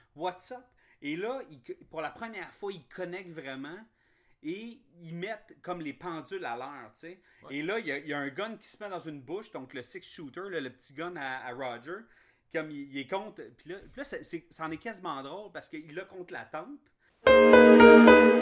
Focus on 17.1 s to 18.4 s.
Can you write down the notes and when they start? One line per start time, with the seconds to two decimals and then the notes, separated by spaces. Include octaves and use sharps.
17.27 A#3 D#4 G#4 C5
17.53 B4
17.80 A#4
18.07 B4